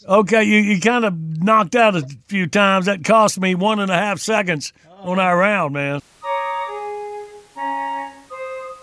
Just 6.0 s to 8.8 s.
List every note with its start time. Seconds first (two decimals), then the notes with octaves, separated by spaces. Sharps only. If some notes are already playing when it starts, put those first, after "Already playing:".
6.22 C#5 A#5 D6 D#6
6.67 G#4
7.54 C#4 A#5
8.30 C5 D#6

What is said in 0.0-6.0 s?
Okay, you, you kind of knocked out a few times. That cost me one and a half seconds on our round, man.